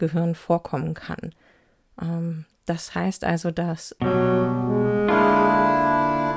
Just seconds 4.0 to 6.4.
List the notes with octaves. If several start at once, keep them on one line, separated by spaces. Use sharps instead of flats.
B2 F#3 G3
G#3
D3 A#3 D4 E4 F4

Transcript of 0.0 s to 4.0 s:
Gehirn vorkommen kann. Ähm, das heißt also, dass